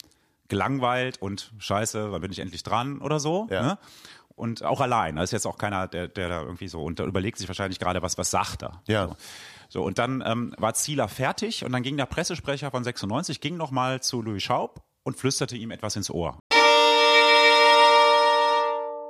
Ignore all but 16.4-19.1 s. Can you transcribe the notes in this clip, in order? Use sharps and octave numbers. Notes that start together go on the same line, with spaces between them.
D4 A#4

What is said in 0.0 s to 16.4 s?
Gelangweilt und scheiße, wann bin ich endlich dran oder so. Ja. Ne? Und auch allein. Da ist jetzt auch keiner, der, der da irgendwie so, und da überlegt sich wahrscheinlich gerade, was, was sagt er. Ja. So. So, und dann ähm, war Zieler fertig und dann ging der Pressesprecher von 96, ging nochmal zu Louis Schaub und flüsterte ihm etwas ins Ohr.